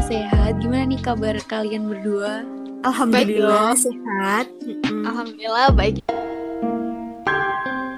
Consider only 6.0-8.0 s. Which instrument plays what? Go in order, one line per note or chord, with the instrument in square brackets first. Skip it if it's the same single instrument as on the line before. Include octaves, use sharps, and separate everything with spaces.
[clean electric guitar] E4 A#4 F5
[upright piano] A#3
[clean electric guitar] G4 [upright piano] C6 G6 G#6
[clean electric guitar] C4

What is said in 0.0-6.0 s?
sehat. Gimana nih kabar kalian berdua? Alhamdulillah dong. sehat. Mm-mm. Alhamdulillah baik